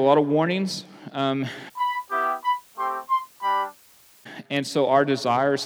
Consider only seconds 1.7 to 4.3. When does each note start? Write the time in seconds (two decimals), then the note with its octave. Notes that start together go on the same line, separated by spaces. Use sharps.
1.78 B5
2.11 B3 E4 G4
2.44 B5
2.76 A3 C4 G4 C6
3.09 C6
3.42 G3 D4 G4 B5